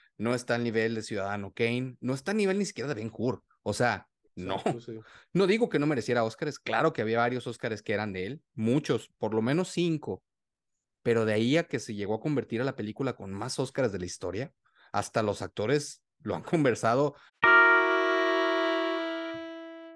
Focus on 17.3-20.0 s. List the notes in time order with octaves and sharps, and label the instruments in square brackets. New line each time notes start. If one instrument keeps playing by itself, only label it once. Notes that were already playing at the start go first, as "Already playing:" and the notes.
[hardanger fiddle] E4 [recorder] F#4 [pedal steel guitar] A#4 [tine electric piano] D6 F6